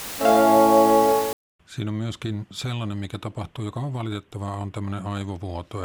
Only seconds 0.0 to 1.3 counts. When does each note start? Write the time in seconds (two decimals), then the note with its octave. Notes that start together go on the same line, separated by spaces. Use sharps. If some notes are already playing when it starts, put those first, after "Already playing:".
0.21 A2 C#4 A4 E5 F5